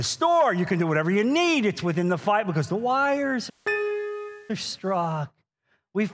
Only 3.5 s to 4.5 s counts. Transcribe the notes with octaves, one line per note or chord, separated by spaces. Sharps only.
G#4 A6 D#7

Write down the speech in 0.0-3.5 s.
store. You can do whatever you need. It's within the fight because the wires